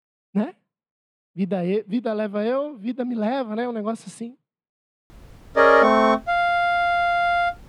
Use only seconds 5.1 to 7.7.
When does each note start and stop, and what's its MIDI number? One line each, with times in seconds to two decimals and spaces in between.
5.56 5.82 61
5.56 5.82 68
5.56 5.82 70
5.56 5.82 74
5.56 5.82 75
5.82 6.14 57
5.82 6.14 60
5.82 6.14 85
6.28 7.48 77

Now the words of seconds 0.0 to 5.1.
né? Vida, vida leva eu, vida me leva, né? Um negócio assim.